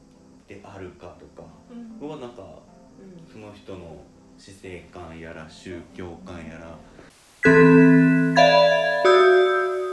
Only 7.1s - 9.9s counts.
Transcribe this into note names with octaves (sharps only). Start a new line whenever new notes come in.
E3 C4 A4 F#6 G#6 B6
D5 E5 F5 B5 G#6 A6
F#4 D5 D#6 E6 G6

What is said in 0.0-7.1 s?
であるかとかうん。はなんかうん。その人の死生観やら宗教観やら